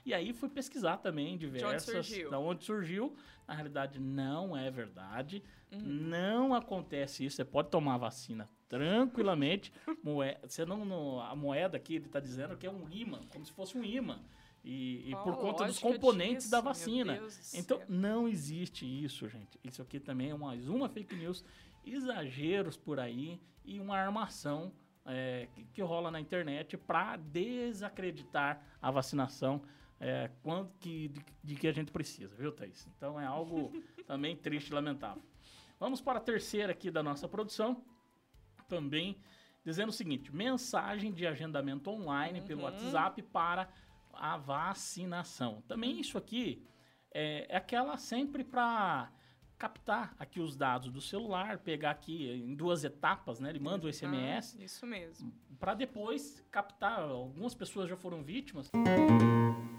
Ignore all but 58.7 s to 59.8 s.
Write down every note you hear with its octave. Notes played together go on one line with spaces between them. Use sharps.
A#3
F#3
D#4
A#2
A#2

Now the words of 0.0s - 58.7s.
E aí fui pesquisar também diversas. surgiu? Da onde surgiu. Na realidade, não é verdade. Uhum. Não acontece isso. Você pode tomar a vacina tranquilamente. Moe- Você não, não- a moeda aqui, ele está dizendo que é um imã, como se fosse um imã. E, e por a conta dos componentes disso? da vacina. Então, céu. não existe isso, gente. Isso aqui também é mais uma fake news, exageros por aí e uma armação é, que, que rola na internet para desacreditar a vacinação é, quando que, de, de que a gente precisa, viu, Thaís? Então é algo também triste e lamentável. Vamos para a terceira aqui da nossa produção, também dizendo o seguinte: mensagem de agendamento online pelo WhatsApp para a vacinação. Também isso aqui é, é aquela sempre para captar aqui os dados do celular, pegar aqui em duas etapas, né? Ele manda o SMS Ah, isso mesmo. para depois captar. Algumas pessoas já foram vítimas.